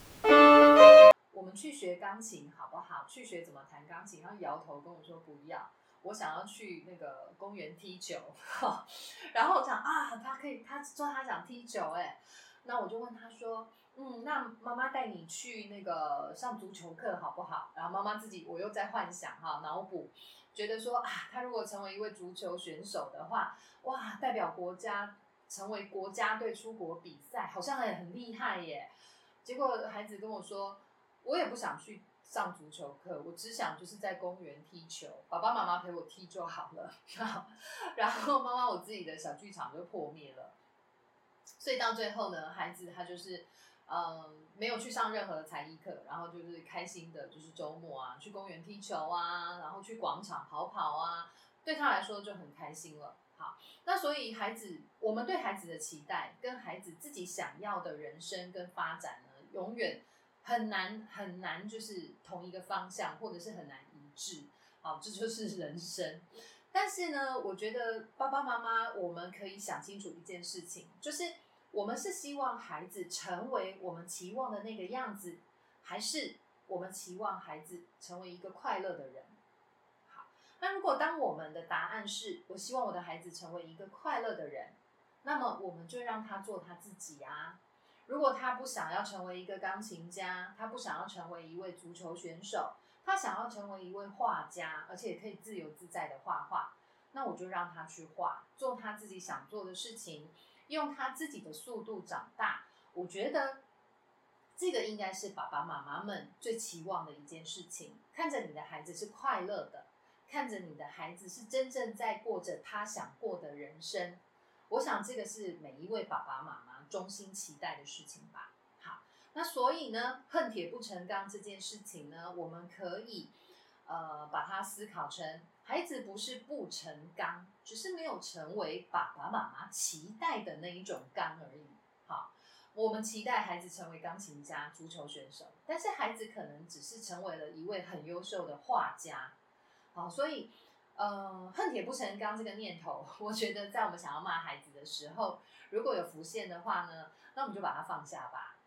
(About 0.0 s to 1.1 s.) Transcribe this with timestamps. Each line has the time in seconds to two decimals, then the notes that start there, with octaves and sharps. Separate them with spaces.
0.25 D4 A4
0.76 C5 D#5